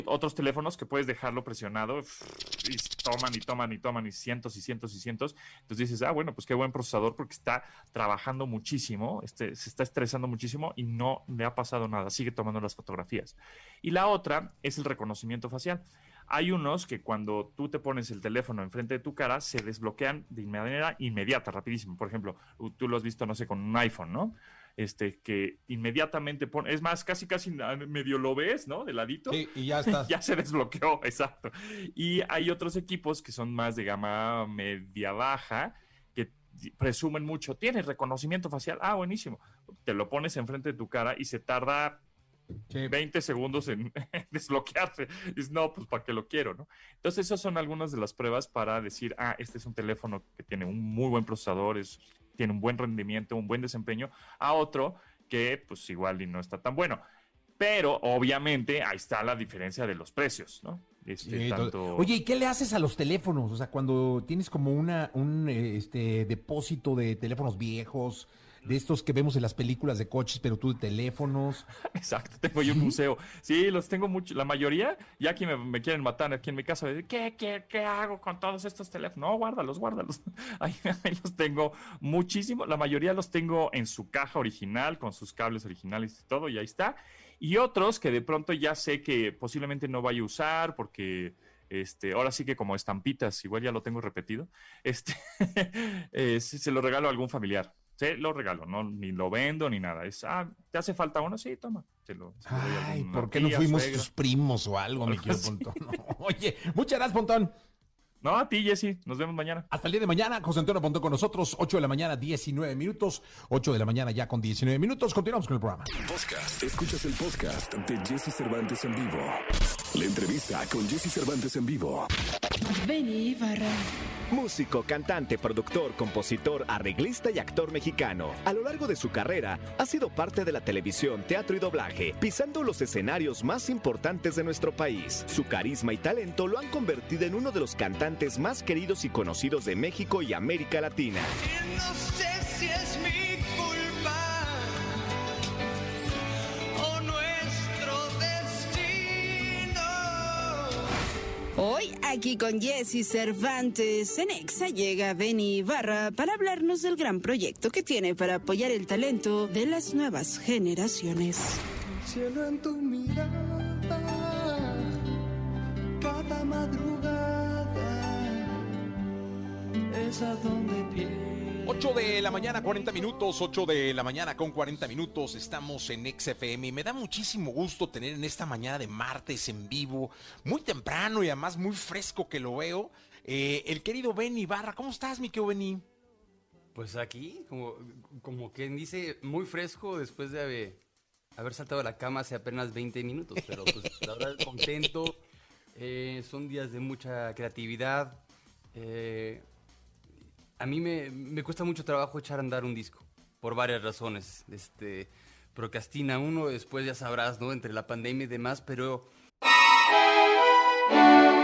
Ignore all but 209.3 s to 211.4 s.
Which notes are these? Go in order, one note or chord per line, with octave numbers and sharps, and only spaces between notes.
A#5 B5 C#6 D#6 E6 A#6
E4 G#4 E5 G5 G#5
B4 B5
A3 D4 F#4